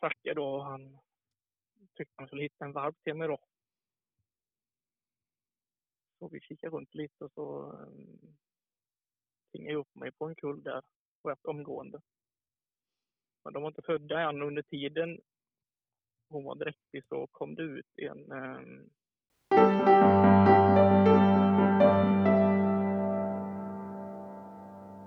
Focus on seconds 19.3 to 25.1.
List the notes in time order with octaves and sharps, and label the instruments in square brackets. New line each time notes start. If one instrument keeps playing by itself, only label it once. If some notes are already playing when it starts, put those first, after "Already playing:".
[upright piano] G4
G3 A4
G3
G4
G2
G2
G2 G4
G2
D5
G3
A4
G3
G3
G3
G2 D5
G2
G3 E5